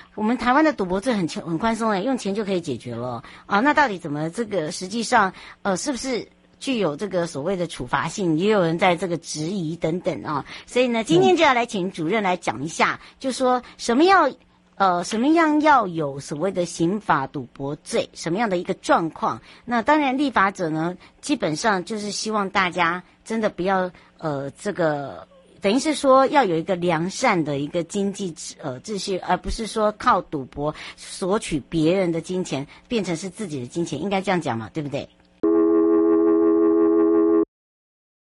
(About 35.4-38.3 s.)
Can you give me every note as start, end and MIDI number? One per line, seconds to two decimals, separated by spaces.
35.43 37.43 64
35.43 37.43 68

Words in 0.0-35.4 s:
我们台湾的赌博罪很宽很宽松哎，用钱就可以解决了啊。那到底怎么这个实际上，呃，是不是具有这个所谓的处罚性？也有人在这个质疑等等啊。所以呢，今天就要来请主任来讲一下，就说什么要呃什么样要有所谓的刑法赌博罪，什么样的一个状况？那当然，立法者呢，基本上就是希望大家真的不要呃这个。等于是说要有一个良善的一个经济呃秩序，而不是说靠赌博索取别人的金钱变成是自己的金钱，应该这样讲嘛，对不对？